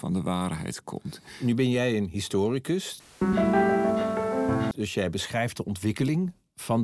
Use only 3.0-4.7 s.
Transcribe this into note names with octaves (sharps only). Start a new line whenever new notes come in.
F#3 G3
A3 E4
G3
G4
E4
A3
A3
A4
C4
A2 C3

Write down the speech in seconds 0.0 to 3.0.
van de waarheid komt. Nu ben jij een historicus,